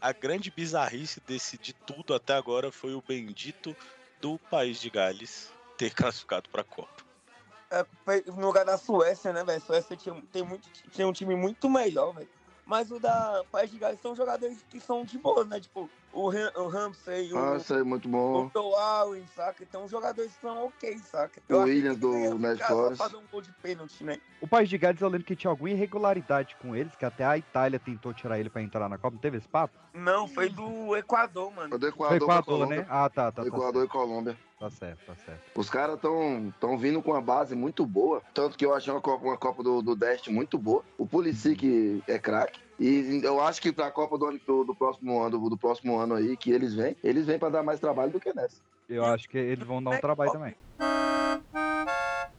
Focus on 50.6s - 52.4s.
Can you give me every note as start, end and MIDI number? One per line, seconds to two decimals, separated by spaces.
50.80 51.33 61
50.80 51.33 63
50.80 51.33 76
50.80 51.33 91
51.55 51.82 63
51.55 51.82 79
51.87 52.22 73
51.87 52.22 77
51.87 52.22 81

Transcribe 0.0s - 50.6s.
a grande bizarrice desse, de tudo até agora foi o bendito do País de Gales ter classificado pra Copa. É, no lugar da Suécia, né, velho? A Suécia tinha, tem, muito, tinha um time muito melhor, velho. Mas o da País de Gales são jogadores que são de boa, né? Tipo, o, Ram- o Ramsey, o, Ah, isso aí é muito o bom. Joe Allen, saca? Então, os jogadores são ok, saca? O Eu achei Williams do Ned Forest. fazer um gol de pênalti, né? O País de Gales, eu lembro que tinha alguma irregularidade com eles, que até a Itália tentou tirar ele pra entrar na Copa. Não teve esse papo? Não, foi do Equador, mano. O do Foi Equador, Equador, né? Ah, tá, tá. Tá Equador certo, e Colômbia. Tá certo, tá certo. Os caras estão tão vindo com uma base muito boa. Tanto que eu achei uma Copa, uma Copa do, do Dest muito boa. O Pulisic é craque. E eu acho que pra Copa do, do, do próximo ano, do, próximo ano aí, que eles vêm, eles vêm pra dar mais trabalho do que nessa. Eu acho que eles vão dar um trabalho também.